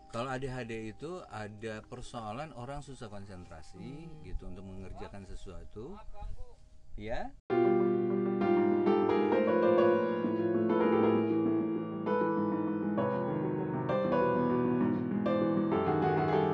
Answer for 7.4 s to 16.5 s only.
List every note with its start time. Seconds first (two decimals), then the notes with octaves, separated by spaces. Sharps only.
7.50 B2 F4 G4
7.65 G3
7.80 G3
7.95 B2
8.10 G3
8.26 G3
8.41 G#2 F4 G4
8.57 G#2
8.71 G#3
8.86 G#2 G4 A4
9.02 G#2
9.09 G#4 A#4
9.17 G#2
9.32 A3 A#4 C5
9.47 F3 B4 C#5
9.62 A#2 C5 D5
9.78 A#2 B4 C#5
9.93 A#2
10.08 F3
10.24 A2
10.39 F3
10.54 A3
10.69 A2 A4 B4
10.80 A2 G#4 A#4
10.92 G4 A4
11.00 A2 G#4 A#4
11.15 A2
11.30 E3
11.45 A2
11.60 A2
11.76 E3
11.91 G3
12.06 G#3 A4 B4
12.21 E3
12.37 G#2
12.52 G#2
12.67 G#2
12.82 G#3
12.97 C3 B4 C#5
13.13 F2
13.28 D#3
13.43 F#3
13.59 F#3
13.73 C3
13.89 G3 C5 D5
14.04 E2
14.12 B4 C#5
14.20 B2
14.35 E2
14.49 B2
14.65 E2
14.81 G#2
14.96 G#2
15.11 G#3
15.25 E3 C5 D5
15.41 E3
15.57 G#3
15.71 F#2 G4 A4
15.86 D#3 F#4 G#4
16.02 D#3 F#4 G#4
16.17 F#2 F#4 G#4
16.28 G#4
16.32 G3 G4 A4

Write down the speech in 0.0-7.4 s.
Kalau ADHD itu ada persoalan orang susah konsentrasi Hmm. gitu untuk mengerjakan sesuatu. Ya?